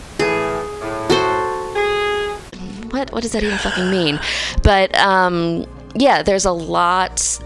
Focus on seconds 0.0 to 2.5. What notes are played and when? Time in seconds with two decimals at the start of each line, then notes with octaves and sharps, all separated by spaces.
0.19 A2 E3 G#4
0.82 A2
1.10 F#4 A4 C5
1.76 G#4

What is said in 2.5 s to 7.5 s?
what, what does that even fucking mean? But, um, yeah, there's a lot.